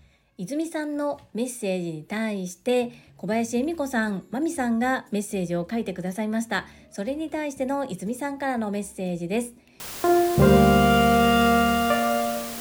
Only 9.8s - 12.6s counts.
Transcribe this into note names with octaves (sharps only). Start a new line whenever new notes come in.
F4
D2 G3 A#3 C5 F5
D5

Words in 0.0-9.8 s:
泉さんのメッセージに対して小林恵美子さん、まみさんがメッセージを書いてくださいました。それに対しての泉さんからのメッセージです。